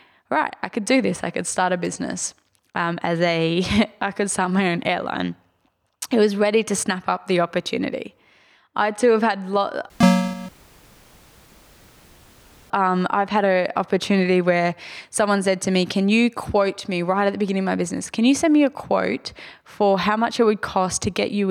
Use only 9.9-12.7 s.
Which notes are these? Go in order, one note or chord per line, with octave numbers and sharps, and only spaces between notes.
F#3 A#3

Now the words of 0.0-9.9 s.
right, I could do this. I could start a business um, as a I could start my own airline. He was ready to snap up the opportunity. I too have had lot.